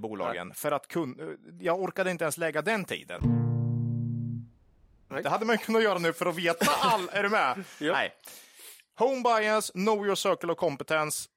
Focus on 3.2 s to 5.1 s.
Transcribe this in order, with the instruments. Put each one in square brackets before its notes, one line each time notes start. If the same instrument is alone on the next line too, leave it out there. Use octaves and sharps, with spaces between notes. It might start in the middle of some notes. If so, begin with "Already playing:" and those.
[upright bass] A#2 D3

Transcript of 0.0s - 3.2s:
bolagen för att kun... Jag orkade inte ens lägga den tiden.